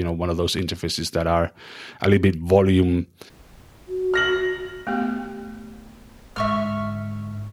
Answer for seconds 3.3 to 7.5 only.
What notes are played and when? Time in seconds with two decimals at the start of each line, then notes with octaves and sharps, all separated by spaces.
3.89 F#4
4.14 F6 A#6 F#7
4.87 A3 B3 G4
6.36 G#2 D3 E5 C#6 F6